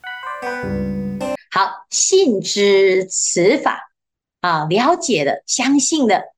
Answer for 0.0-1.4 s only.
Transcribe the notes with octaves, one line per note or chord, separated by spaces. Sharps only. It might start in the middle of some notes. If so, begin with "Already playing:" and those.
F#5 B5
C5 D5
B3 B4 G5
C#2 G2
C4 D4